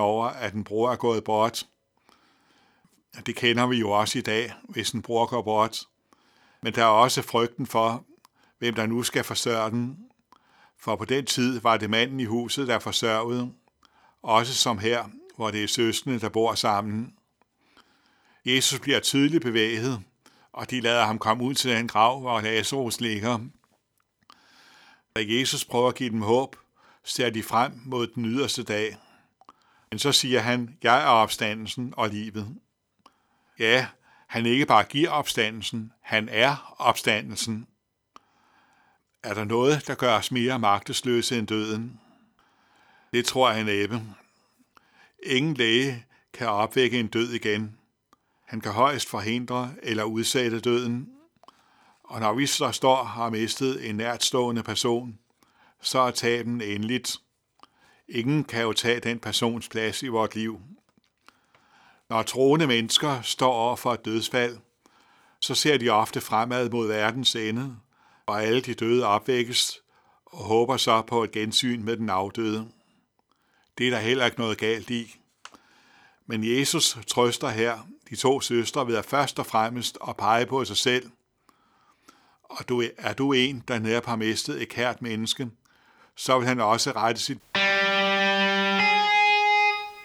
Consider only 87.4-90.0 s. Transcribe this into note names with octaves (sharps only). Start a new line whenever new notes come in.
G3
G#4